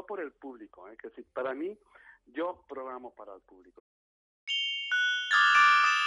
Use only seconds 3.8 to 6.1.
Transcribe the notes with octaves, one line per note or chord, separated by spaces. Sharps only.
C#7 F7 G7
F#6
D6 D#6 F6 G#6 A6
D6 A6 D7 E7
D#6 A6 E7